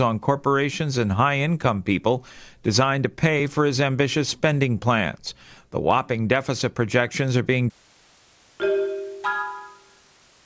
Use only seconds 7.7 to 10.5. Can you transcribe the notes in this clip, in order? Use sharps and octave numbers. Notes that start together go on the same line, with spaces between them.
F4 G4 D#5
G#5 B5 D#6 F6 G#6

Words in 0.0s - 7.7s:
on corporations and high income people designed to pay for his ambitious spending plans. The whopping deficit projections are being